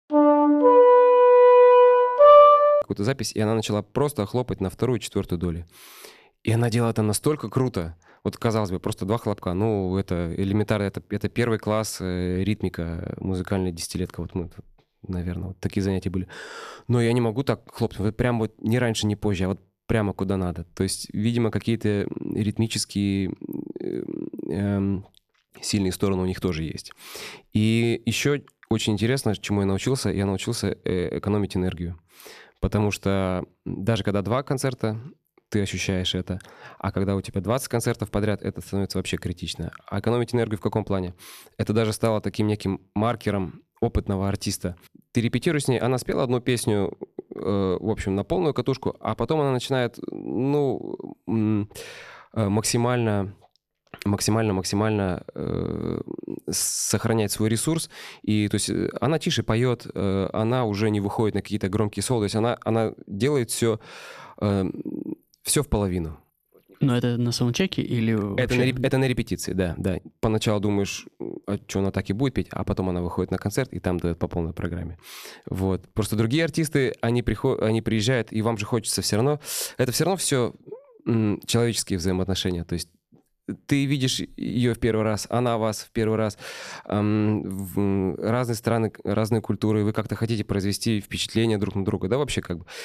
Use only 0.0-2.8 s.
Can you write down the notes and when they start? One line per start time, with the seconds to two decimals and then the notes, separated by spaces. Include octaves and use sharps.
0.12 D4
0.63 B4
2.20 D5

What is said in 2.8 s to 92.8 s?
какую-то запись, и она начала просто хлопать на вторую, четвертую доли. И она делала это настолько круто. Вот, казалось бы, просто два хлопка. Ну, это элементарно, это, это первый класс э, ритмика, музыкальная десятилетка. Вот мы, наверное, вот такие занятия были. Но я не могу так хлопнуть. Вот прям вот не раньше, не позже, а вот прямо куда надо. То есть, видимо, какие-то ритмические э, э, сильные стороны у них тоже есть. И еще очень интересно, чему я научился. Я научился э, экономить энергию. Потому что даже когда два концерта, ты ощущаешь это. А когда у тебя 20 концертов подряд, это становится вообще критично. А экономить энергию в каком плане? Это даже стало таким неким маркером опытного артиста. Ты репетируешь с ней, она спела одну песню, э, в общем, на полную катушку, а потом она начинает, ну, э, максимально максимально максимально э, сохранять свой ресурс и то есть э, она тише поет э, она уже не выходит на какие-то громкие соло то есть она она делает все э, все в половину но это на саундчеке или это на, это на репетиции, да, да. Поначалу думаешь, а что она так и будет петь, а потом она выходит на концерт и там дает по полной программе. Вот. Просто другие артисты, они, приход... они приезжают, и вам же хочется все равно... Это все равно все человеческие взаимоотношения. То есть ты видишь ее в первый раз, она вас в первый раз, эм, в разные страны, разные культуры, вы как-то хотите произвести впечатление друг на друга, да, вообще как бы.